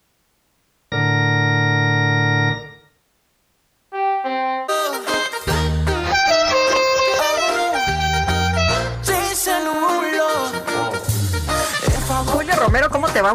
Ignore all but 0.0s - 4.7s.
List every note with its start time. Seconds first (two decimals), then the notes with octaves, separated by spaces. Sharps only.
0.92 A2 D3 A#4 A#6
3.93 G4
4.24 C4